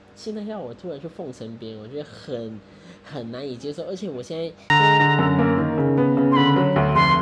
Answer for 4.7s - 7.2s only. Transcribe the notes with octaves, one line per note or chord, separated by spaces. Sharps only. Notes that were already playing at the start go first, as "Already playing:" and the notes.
Already playing: D3 A#5
G#3
D3
F#2
A#3
D#3
C#3
B3
C#3
C6
D3 B5
F#3
D2
F1 C6